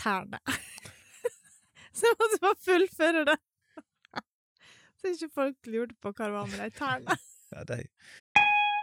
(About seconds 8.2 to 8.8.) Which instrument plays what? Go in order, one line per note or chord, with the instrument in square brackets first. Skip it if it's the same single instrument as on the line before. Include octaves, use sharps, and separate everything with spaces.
[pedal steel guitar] G#5